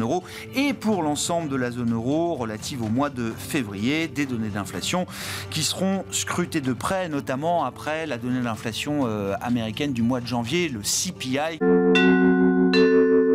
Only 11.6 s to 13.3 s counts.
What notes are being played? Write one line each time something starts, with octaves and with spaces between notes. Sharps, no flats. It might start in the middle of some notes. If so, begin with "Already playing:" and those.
Already playing: F#3 C4 F4 A4
F#3 C4 F#4
C4 F#4 A4